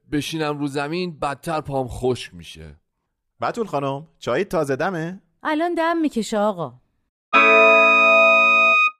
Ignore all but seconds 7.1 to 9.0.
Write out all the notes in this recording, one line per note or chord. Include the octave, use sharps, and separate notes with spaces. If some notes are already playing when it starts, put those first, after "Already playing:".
A3 C#4 E4 D#6